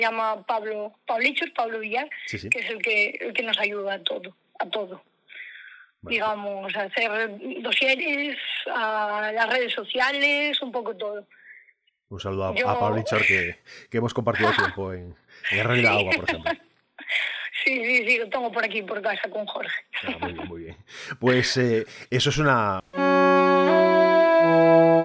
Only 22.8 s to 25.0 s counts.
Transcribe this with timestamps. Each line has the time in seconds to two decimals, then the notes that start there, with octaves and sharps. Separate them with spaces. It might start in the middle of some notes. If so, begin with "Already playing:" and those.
22.96 F#3 C#4
23.68 E4
24.42 E3